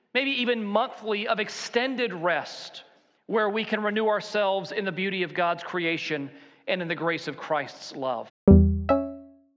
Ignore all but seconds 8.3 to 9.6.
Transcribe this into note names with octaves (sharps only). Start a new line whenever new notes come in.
E2 G3
C#4 E5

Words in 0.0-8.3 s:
maybe even monthly, of extended rest where we can renew ourselves in the beauty of God's creation and in the grace of Christ's love.